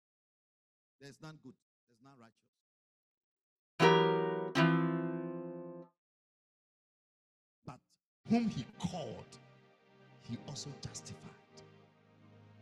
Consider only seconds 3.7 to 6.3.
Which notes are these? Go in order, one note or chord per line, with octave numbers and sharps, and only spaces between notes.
E3 F#3 B3 G4 A#4
E3 F3 C4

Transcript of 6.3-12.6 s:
But whom he called, he also justified.